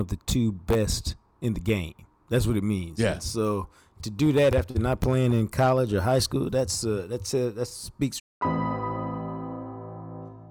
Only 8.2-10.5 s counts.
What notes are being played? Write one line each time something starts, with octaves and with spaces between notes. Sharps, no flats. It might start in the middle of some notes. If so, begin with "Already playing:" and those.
A1 C4 B5 D#6